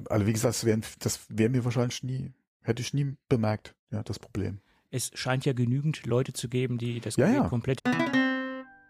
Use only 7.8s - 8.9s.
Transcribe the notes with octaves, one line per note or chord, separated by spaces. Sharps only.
B3
E3
E4
C#4
C4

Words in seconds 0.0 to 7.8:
also wie gesagt, das wäre das wär mir wahrscheinlich nie, hätte ich nie bemerkt, ja, das Problem. es scheint ja genügend Leute zu geben, die das Ja, Gerät ja. komplett